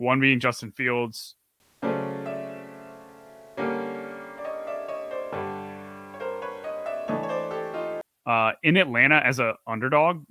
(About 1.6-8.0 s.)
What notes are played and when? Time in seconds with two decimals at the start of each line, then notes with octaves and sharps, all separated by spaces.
1.82 C#3 F#3 A3 C#4 C5 D5
2.26 D5 E5
3.57 D3 G3 A#3 C#4
4.38 D5
4.44 C#5 D#5
4.67 D5 E5
4.88 C#5 D#5
5.11 C5 D5
5.32 G2 D3 G3 B4 C#5
6.14 C#5
6.20 A#4 C5
6.42 B4 C#5
6.64 C#5 D#5
6.86 D5 E5
7.08 E3 A3 D4 C#5 D#5
7.23 C#5
7.29 C5 D5
7.51 G4 A4
7.74 D#4 F4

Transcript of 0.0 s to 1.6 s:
One being Justin Fields